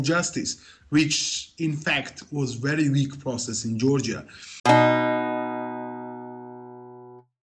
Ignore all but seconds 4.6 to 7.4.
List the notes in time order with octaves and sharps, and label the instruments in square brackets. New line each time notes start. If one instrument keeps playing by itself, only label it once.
[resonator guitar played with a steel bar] B2 D#4